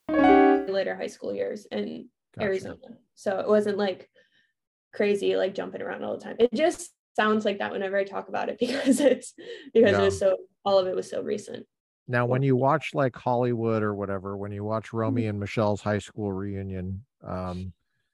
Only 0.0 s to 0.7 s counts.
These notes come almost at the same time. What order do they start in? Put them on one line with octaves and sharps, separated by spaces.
D#4 C#5 C#4 F#5 G4